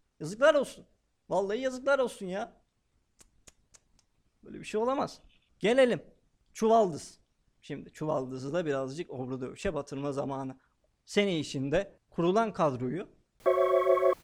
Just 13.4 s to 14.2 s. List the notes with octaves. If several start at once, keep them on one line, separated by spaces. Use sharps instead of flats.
F#4 C5 C#5 E5 C#6